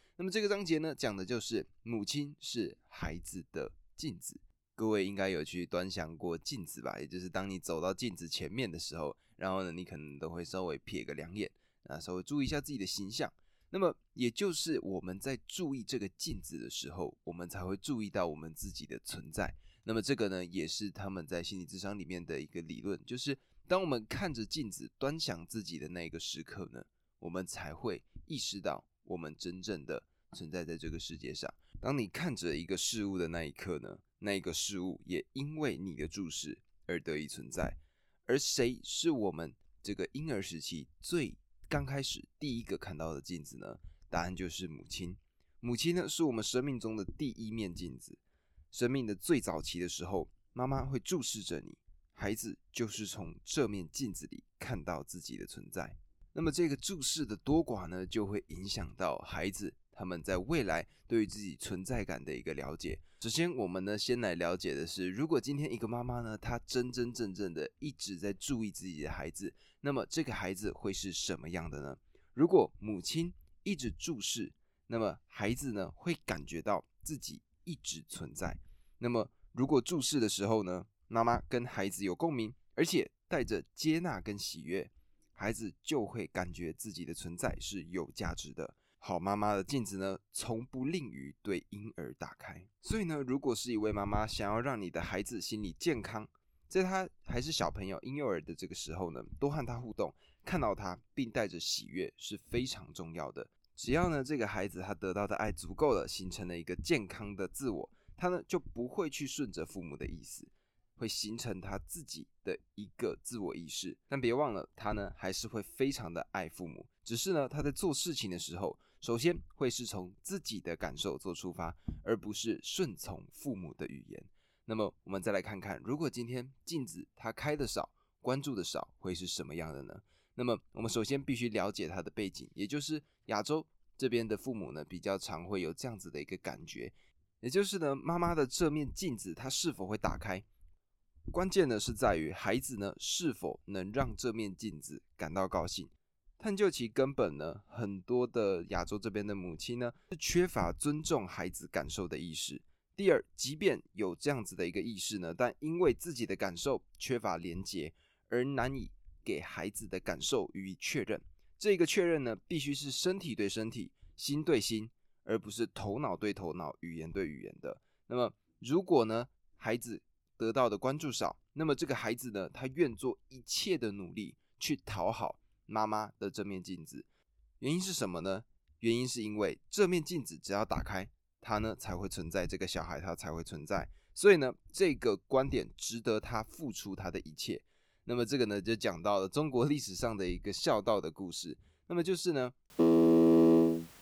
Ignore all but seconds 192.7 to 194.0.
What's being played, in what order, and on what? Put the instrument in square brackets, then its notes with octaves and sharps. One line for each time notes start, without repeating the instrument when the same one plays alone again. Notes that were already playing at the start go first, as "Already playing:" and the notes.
[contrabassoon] E2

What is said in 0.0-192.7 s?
那么这个章节呢，讲的就是母亲是孩子的镜子。各位应该有去端详过镜子吧？也就是当你走到镜子前面的时候，然后呢，你可能都会稍微瞥个两眼，啊，稍微注意一下自己的形象。那么，也就是我们在注意这个镜子的时候，我们才会注意到我们自己的存在。那么，这个呢，也是他们在心理智商里面的一个理论，就是当我们看着镜子端详自己的那一个时刻呢，我们才会意识到我们真正的存在在这个世界上。当你看着一个事物的那一刻呢？那个事物也因为你的注视而得以存在，而谁是我们这个婴儿时期最刚开始第一个看到的镜子呢？答案就是母亲。母亲呢，是我们生命中的第一面镜子。生命的最早期的时候，妈妈会注视着你，孩子就是从这面镜子里看到自己的存在。那么这个注视的多寡呢，就会影响到孩子。他们在未来对于自己存在感的一个了解。首先，我们呢先来了解的是，如果今天一个妈妈呢，她真真正正的一直在注意自己的孩子，那么这个孩子会是什么样的呢？如果母亲一直注视，那么孩子呢会感觉到自己一直存在。那么如果注视的时候呢，妈妈跟孩子有共鸣，而且带着接纳跟喜悦，孩子就会感觉自己的存在是有价值的。好妈妈的镜子呢，从不吝于对婴儿打开。所以呢，如果是一位妈妈想要让你的孩子心理健康，在他还是小朋友、婴幼儿的这个时候呢，多和他互动，看到他并带着喜悦是非常重要的。只要呢，这个孩子他得到的爱足够了，形成了一个健康的自我，他呢就不会去顺着父母的意思。会形成他自己的一个自我意识，但别忘了，他呢还是会非常的爱父母。只是呢，他在做事情的时候，首先会是从自己的感受做出发，而不是顺从父母的语言。那么，我们再来看看，如果今天镜子他开的少，关注的少，会是什么样的呢？那么，我们首先必须了解他的背景，也就是亚洲这边的父母呢，比较常会有这样子的一个感觉，也就是呢，妈妈的这面镜子，它是否会打开？关键呢是在于孩子呢是否能让这面镜子感到高兴。探究其根本呢，很多的亚洲这边的母亲呢是缺乏尊重孩子感受的意识。第二，即便有这样子的一个意识呢，但因为自己的感受缺乏连结，而难以给孩子的感受予以确认。这个确认呢，必须是身体对身体、心对心，而不是头脑对头脑、语言对语言的。那么，如果呢，孩子得到的关注少，那么这个孩子呢，他愿做一切的努力去讨好妈妈的这面镜子。原因是什么呢？原因是因为这面镜子只要打开，它呢才会存在，这个小孩他才会存在。所以呢，这个观点值得他付出他的一切。那么这个呢，就讲到了中国历史上的一个孝道的故事。那么就是呢，